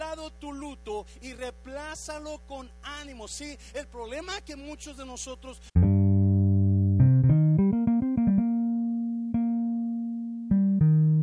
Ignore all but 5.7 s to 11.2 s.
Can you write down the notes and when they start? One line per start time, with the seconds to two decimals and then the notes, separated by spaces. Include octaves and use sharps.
5.76 F2
5.83 G2
7.00 C3
7.24 C3
7.29 D#3
7.59 G3
7.73 A#3
7.87 A#3
8.02 C4
8.17 A#3
8.27 G3
8.38 A#3
9.34 A#3
10.51 G3
10.81 D#3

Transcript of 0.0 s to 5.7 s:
lado tu luto y replázalo con ánimo. Sí, el problema que muchos de nosotros